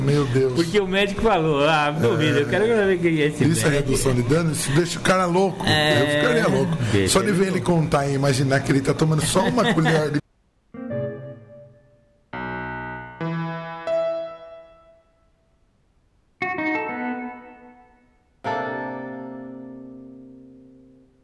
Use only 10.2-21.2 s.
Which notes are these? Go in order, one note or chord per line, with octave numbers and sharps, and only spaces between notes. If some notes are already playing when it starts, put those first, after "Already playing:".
A#3 C4
A2 C3 G#4 D5
B1
E3
E5
F#4
D#4
A4
B3
C3 A#3 D4 A4